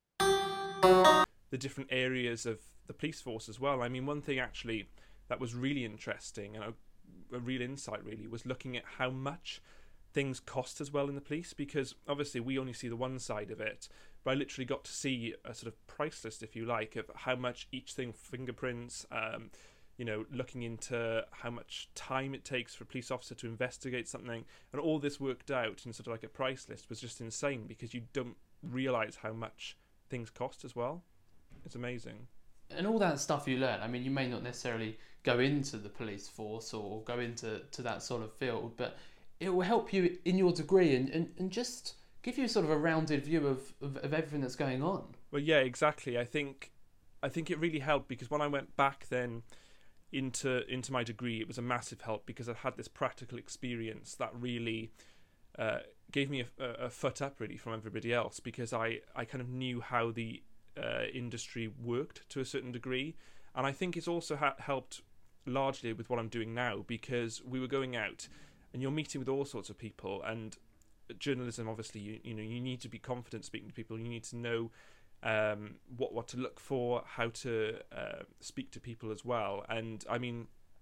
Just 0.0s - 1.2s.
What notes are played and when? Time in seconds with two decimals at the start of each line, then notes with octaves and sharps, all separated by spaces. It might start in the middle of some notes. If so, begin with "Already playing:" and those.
0.20 G4
0.83 F#3
1.05 D#4